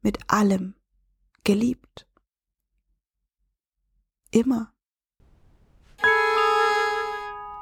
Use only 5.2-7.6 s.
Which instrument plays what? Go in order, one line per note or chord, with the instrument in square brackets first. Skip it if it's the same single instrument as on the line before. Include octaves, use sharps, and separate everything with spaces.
[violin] G#4 [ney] A4 [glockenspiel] B5 C#7 [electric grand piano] G#6
[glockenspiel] G#5 D#6 F7